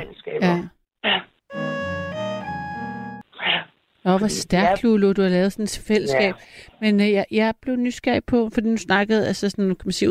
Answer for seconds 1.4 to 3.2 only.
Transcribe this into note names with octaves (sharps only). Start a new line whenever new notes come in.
D#3 G#3 B3 C#5
F#2 D3 F3
A#2 G3 A#3 D4 D#5
E2 C#3 F#3 G#5
B2 G3 A#3